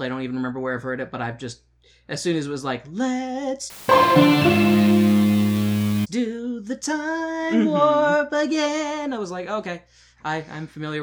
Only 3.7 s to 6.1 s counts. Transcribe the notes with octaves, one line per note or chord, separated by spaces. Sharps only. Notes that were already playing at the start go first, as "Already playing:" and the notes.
E4 F4 C5 C6
D3 D4
G#2 F4 E7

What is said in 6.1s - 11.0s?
do the time Mhm. warp again," I was like, "Okay, I I'm familiar